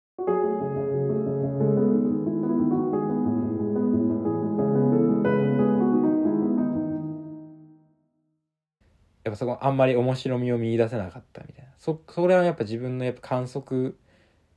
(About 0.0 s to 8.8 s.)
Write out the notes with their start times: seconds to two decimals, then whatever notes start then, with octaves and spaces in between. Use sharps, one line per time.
0.18 F#4
0.27 F#3 G#4
0.44 A3
0.61 C#3
0.76 C#3
0.94 F#3
1.09 A3
1.26 C#3
1.43 C#3
1.60 G#3 A4
1.77 B3 A4
1.92 D#3
2.05 G#4
2.10 D#3
2.26 G#3 E4
2.43 B3
2.49 E4
2.59 D#3
2.71 F#4
2.76 D#3
2.92 G#3 G#4
3.09 B3
3.25 A2
3.42 A2
3.59 G#3
3.76 B3
3.93 A2
4.10 A2
4.25 E3 G#4
4.42 G#3
4.59 C#3 G#4
4.75 B3
4.91 E3 A4
5.09 G#3
5.25 C#3 B4
5.42 B3
5.59 G#3 G#4
5.75 B3
5.80 F#4
5.92 D#3
6.03 D#3 D#4
6.25 G#3 E4
6.42 B3
6.58 D#3 D#4
6.75 D#3